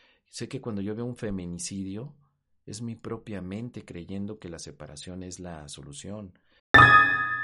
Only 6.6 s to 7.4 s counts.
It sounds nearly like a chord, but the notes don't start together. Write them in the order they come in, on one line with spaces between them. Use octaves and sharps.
A6 D#6 G#6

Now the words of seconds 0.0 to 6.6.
sé que cuando yo veo un feminicidio, es mi propia mente creyendo que la separación es la solución